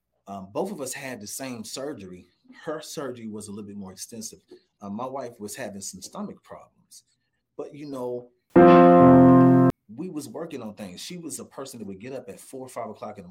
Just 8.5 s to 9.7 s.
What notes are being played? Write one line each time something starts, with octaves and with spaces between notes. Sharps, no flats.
F3 C4
C3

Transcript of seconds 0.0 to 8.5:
um, both of us had the same surgery. Her surgery was a little bit more extensive. Uh, my wife was having some stomach problems, but you know,